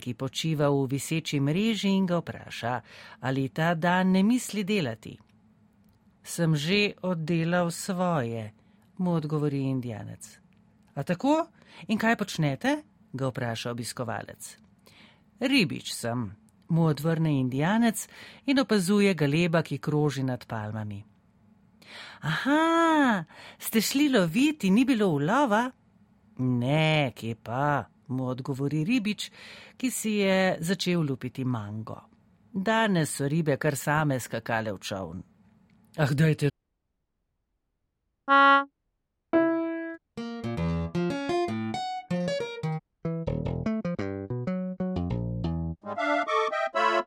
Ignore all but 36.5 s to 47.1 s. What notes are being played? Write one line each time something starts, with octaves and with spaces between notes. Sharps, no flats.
C#4
E4
A#3
A#2
E2
F3
C#4
F4
A2
F#5
F3
C#5
A#4
D#3
E3
D#1
E1
A3
F3
G2
B2
F#3
F#3
F2
A#1
E2
G#2 G3 G#3
D4 E5 F5
A4 D#5 C#6 D6
D#5 E5 G5
A3 F4 C#5 E5 B5 E6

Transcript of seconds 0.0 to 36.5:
ki počiva v viseči mreži in ga vpraša, ali ta dan ne misli delati. Sem že oddelal svoje, mu odgovori indijanec. A tako? In kaj počnete? ga vpraša obiskovalec. Ribič sem, mu odvrne indijanec in opazuje galeba, ki kroži nad palmami. Aha, ste šli loviti, ni bilo ulova? Ne, kje pa, mu odgovori ribič, ki si je začel lupiti mango. Danes so ribe kar same skakale v čovn. Ah, dajte